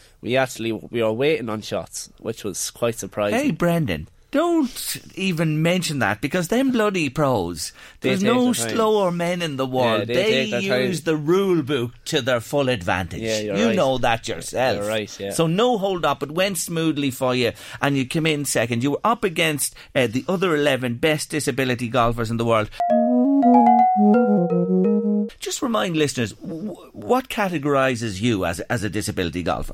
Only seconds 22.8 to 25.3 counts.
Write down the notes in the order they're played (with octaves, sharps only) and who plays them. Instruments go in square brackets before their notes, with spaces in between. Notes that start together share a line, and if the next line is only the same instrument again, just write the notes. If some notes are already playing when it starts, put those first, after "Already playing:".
Already playing: [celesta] F5
[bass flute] A#3 [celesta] D#5
[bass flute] B3
C#4
[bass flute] B3 [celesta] F5
[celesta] G#5
[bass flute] A#3
[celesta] F#5
F#5
[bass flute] G#3
[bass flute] A#3 [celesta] B4
[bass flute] G#3
F3
[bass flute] F3 [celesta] A#4
[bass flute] F#3
[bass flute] G#3 [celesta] A#4
[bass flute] G#3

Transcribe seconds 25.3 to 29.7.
Just remind listeners w- what categorises you as as a disability golfer.